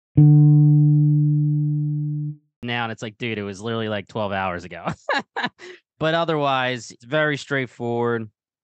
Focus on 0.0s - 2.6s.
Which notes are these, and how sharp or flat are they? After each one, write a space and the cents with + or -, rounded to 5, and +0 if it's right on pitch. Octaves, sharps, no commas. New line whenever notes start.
D3 +25